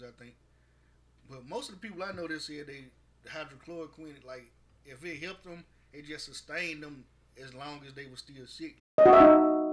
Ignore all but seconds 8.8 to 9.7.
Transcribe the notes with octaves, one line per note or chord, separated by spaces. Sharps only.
D#5
F#4
E5
D#4